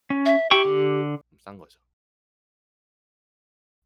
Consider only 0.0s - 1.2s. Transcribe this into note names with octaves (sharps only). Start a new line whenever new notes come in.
C#4
E5
E4 G4 G5 C#6
D3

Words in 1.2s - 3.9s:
그럼 싼 거죠.